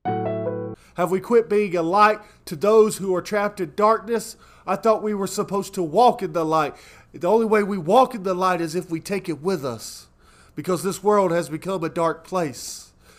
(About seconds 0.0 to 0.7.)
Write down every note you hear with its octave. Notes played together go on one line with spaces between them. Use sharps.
A2 F#3 F#5
E5
B4